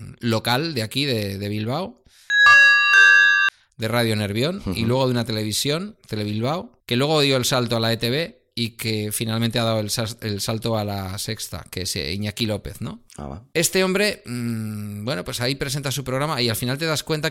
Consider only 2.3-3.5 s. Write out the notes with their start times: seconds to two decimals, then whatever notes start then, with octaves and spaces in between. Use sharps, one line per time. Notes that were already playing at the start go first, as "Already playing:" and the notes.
Already playing: G#6
2.46 D6
2.93 G6